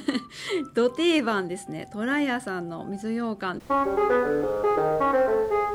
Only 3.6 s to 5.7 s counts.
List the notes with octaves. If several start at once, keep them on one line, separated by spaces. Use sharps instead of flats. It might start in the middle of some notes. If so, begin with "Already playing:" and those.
C#4
G3
G#4
B3
D3
G#2
G#4
D#3
C#4
C4
A3
G#4